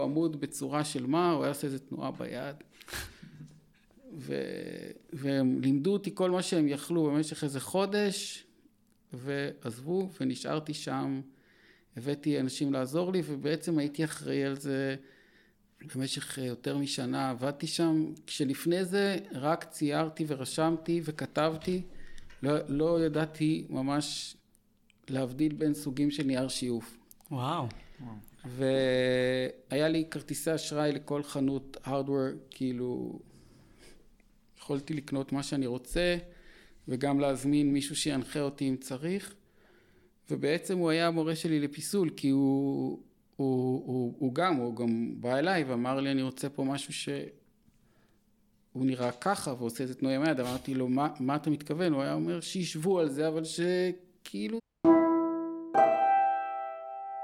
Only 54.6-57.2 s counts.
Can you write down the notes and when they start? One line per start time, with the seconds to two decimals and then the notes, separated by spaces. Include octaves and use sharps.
54.85 E4
55.74 E5 G5